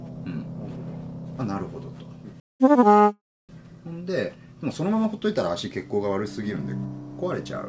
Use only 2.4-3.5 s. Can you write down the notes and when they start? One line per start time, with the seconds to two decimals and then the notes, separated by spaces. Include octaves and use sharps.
2.61 C4
2.69 D4
2.76 B3
2.84 G#3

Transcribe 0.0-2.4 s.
ん。あなるほどと、